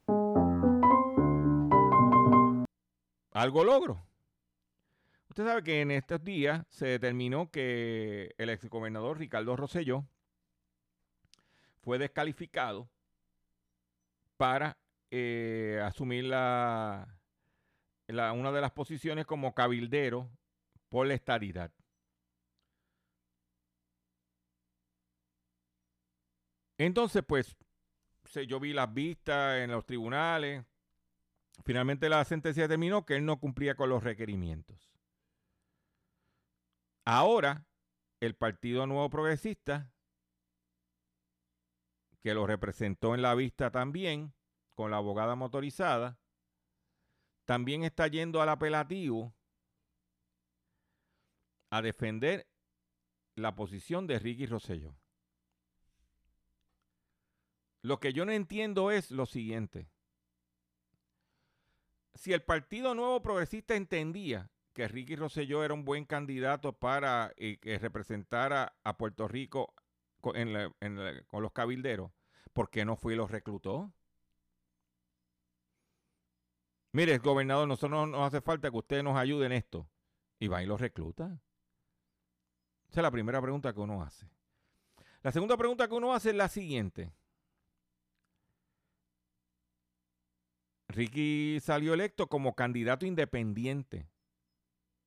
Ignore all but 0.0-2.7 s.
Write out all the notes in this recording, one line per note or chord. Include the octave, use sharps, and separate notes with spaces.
G#3
F2
B3
B5
C4 C6
D2
D3
C2 B5
C6
B2
C6
B2
C6